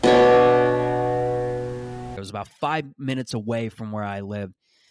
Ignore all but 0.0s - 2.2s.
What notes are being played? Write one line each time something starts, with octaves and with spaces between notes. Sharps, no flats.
B2 D4 C#5